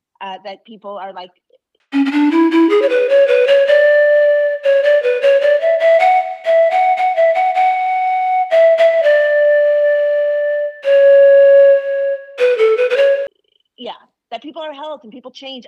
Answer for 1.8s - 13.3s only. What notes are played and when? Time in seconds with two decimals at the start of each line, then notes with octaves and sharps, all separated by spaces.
1.93 C#4
2.06 C#4
2.12 D4
2.31 E4
2.51 E4
2.69 G#4
2.82 C#5
2.89 B4
3.09 C#5
3.28 B4
3.48 C#5
3.67 D5
4.64 C#5
4.83 D5
5.03 B4
5.22 C#5
5.41 D5
5.61 E5
5.79 E5
6.00 F#5
6.45 E5
6.71 F#5
6.97 F#5
7.16 E5
7.35 F#5
7.55 F#5
8.51 E5
8.78 E5
9.03 D5
10.84 C#5
12.39 B4
12.58 A4
12.77 B4
12.90 B4
12.96 C#5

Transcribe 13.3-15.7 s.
yeah, that people are helped and people change.